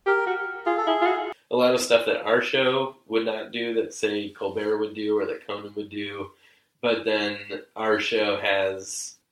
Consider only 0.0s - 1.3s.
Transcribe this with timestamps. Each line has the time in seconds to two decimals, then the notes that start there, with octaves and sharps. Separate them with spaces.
0.06 G4 A#4
0.26 F#4
0.66 F4 G#4
0.77 A4
0.87 E4 G#4
1.01 F4
1.06 F#4